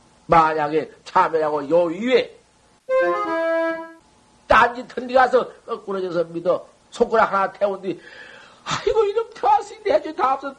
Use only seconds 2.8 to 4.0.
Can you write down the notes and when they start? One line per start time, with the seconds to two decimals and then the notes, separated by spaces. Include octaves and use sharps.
2.90 C5
3.02 F4
3.14 G#4
3.25 E4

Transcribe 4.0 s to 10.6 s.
딴짓 턴디 가서 거꾸러져서 믿어 손가락 하나 태운 뒤 아이고 이놈 태웠으니 내죄 다 없어.